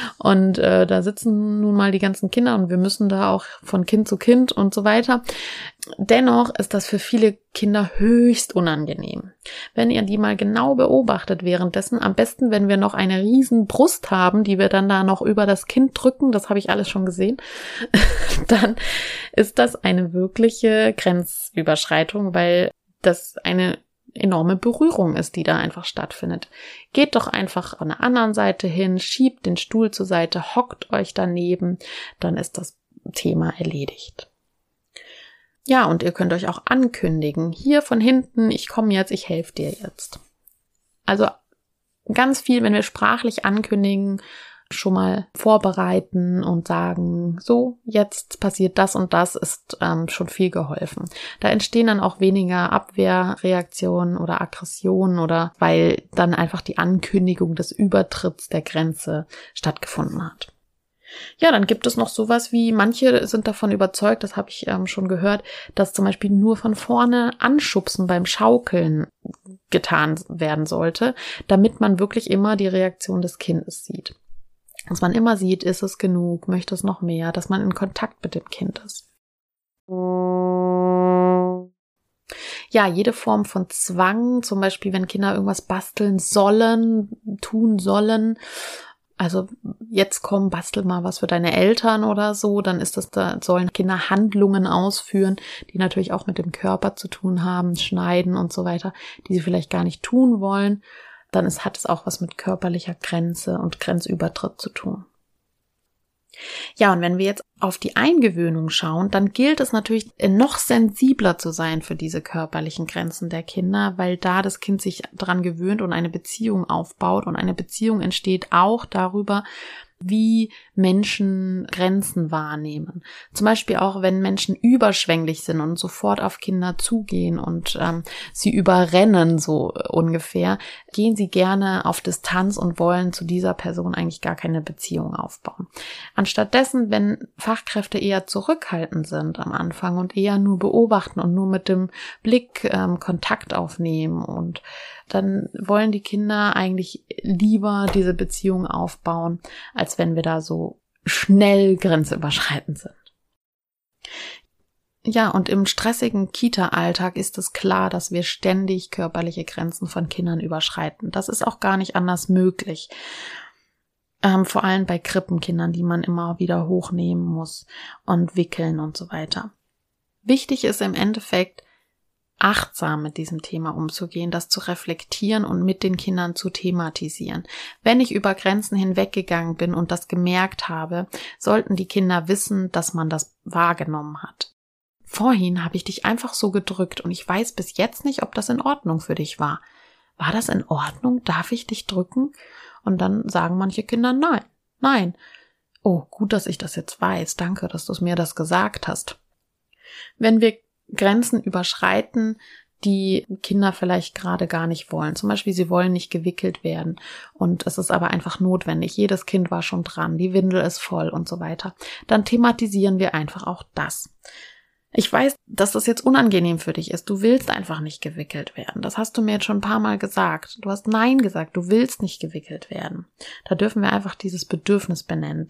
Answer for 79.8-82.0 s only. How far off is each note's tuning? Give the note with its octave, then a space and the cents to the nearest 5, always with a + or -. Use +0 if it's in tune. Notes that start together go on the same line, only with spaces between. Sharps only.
F#3 -30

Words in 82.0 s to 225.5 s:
Ja, jede Form von Zwang, zum Beispiel wenn Kinder irgendwas basteln sollen, tun sollen, also jetzt komm, bastel mal was für deine Eltern oder so, dann ist das da, sollen Kinder Handlungen ausführen, die natürlich auch mit dem Körper zu tun haben, schneiden und so weiter, die sie vielleicht gar nicht tun wollen, dann ist, hat es auch was mit körperlicher Grenze und Grenzübertritt zu tun. Ja, und wenn wir jetzt auf die Eingewöhnung schauen, dann gilt es natürlich noch sensibler zu sein für diese körperlichen Grenzen der Kinder, weil da das Kind sich dran gewöhnt und eine Beziehung aufbaut und eine Beziehung entsteht auch darüber, wie Menschen Grenzen wahrnehmen. Zum Beispiel auch, wenn Menschen überschwänglich sind und sofort auf Kinder zugehen und ähm, sie überrennen, so ungefähr, gehen sie gerne auf Distanz und wollen zu dieser Person eigentlich gar keine Beziehung aufbauen. Anstattdessen, wenn Fachkräfte eher zurückhaltend sind am Anfang und eher nur beobachten und nur mit dem Blick ähm, Kontakt aufnehmen und dann wollen die Kinder eigentlich lieber diese Beziehung aufbauen, als wenn wir da so schnell grenzüberschreitend sind. Ja, und im stressigen Kita-Alltag ist es klar, dass wir ständig körperliche Grenzen von Kindern überschreiten. Das ist auch gar nicht anders möglich. Ähm, vor allem bei Krippenkindern, die man immer wieder hochnehmen muss und wickeln und so weiter. Wichtig ist im Endeffekt, achtsam mit diesem Thema umzugehen, das zu reflektieren und mit den Kindern zu thematisieren. Wenn ich über Grenzen hinweggegangen bin und das gemerkt habe, sollten die Kinder wissen, dass man das wahrgenommen hat. Vorhin habe ich dich einfach so gedrückt und ich weiß bis jetzt nicht, ob das in Ordnung für dich war. War das in Ordnung? Darf ich dich drücken? Und dann sagen manche Kinder nein, nein. Oh, gut, dass ich das jetzt weiß. Danke, dass du mir das gesagt hast. Wenn wir Grenzen überschreiten, die Kinder vielleicht gerade gar nicht wollen. Zum Beispiel, sie wollen nicht gewickelt werden und es ist aber einfach notwendig. Jedes Kind war schon dran, die Windel ist voll und so weiter. Dann thematisieren wir einfach auch das. Ich weiß, dass das jetzt unangenehm für dich ist. Du willst einfach nicht gewickelt werden. Das hast du mir jetzt schon ein paar Mal gesagt. Du hast Nein gesagt. Du willst nicht gewickelt werden. Da dürfen wir einfach dieses Bedürfnis benennen.